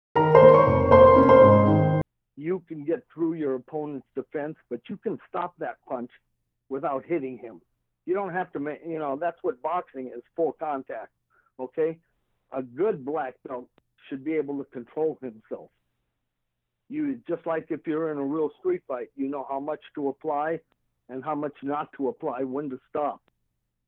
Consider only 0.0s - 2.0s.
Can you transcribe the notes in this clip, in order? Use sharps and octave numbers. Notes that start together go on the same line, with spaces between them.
D#3 A#4 A#5
C5 C6
A#3
C#5 C#6
F1
A#3 C5 C6
C#4
C5 C6
G#2
D#3